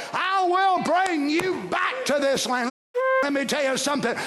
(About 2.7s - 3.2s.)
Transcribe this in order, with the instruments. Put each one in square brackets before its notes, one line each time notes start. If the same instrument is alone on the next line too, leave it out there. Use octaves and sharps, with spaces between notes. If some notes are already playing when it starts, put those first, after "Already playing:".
[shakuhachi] B4
C5